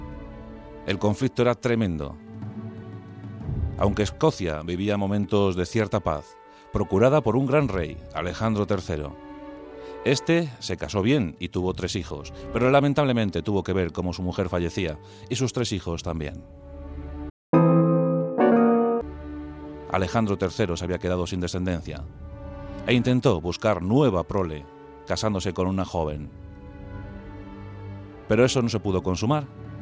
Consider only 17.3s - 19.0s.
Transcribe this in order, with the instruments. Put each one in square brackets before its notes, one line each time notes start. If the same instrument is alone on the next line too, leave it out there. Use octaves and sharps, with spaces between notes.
[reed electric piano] E3 C4 E4 A4 C5 D#6
A#3 B3 D4 F#4 C#5 D5
A#3 D#6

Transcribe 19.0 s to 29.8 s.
Alejandro III se había quedado sin descendencia e intentó buscar nueva prole, casándose con una joven. Pero eso no se pudo consumar